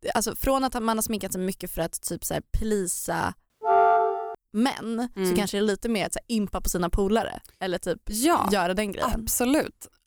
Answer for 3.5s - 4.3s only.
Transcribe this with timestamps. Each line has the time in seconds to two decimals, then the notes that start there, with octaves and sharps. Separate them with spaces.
3.63 A4
3.66 F5
3.68 G4